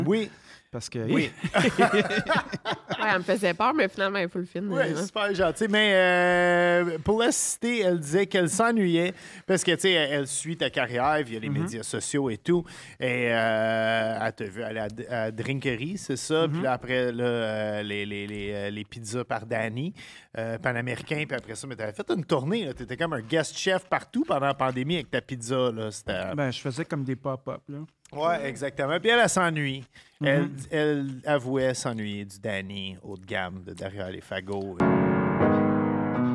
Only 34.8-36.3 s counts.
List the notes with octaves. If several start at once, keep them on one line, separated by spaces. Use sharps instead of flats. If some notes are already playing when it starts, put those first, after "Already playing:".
Already playing: G#1 F#2 C#3 F#3 A3
G#2 D#3 G#3 B3
B2